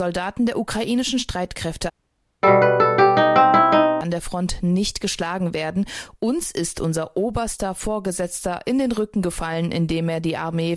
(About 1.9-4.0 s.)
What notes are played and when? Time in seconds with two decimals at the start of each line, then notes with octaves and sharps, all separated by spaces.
2.43 B2 G3 A4
2.62 B4
2.80 A4
2.98 G4
3.17 D#4
3.36 C4
3.54 E4
3.72 D#4